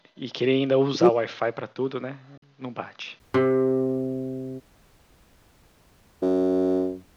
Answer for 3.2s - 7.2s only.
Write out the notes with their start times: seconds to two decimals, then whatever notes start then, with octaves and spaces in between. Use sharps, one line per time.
3.34 C3
6.23 F#2